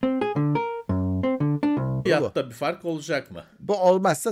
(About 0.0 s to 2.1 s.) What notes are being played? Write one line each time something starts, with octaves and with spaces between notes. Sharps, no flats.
C4
G#4
D3
A#4
F#2
C4
D3
D4
C2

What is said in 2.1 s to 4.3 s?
bu. fiyatta bir fark olacak mı? Bu olmazsa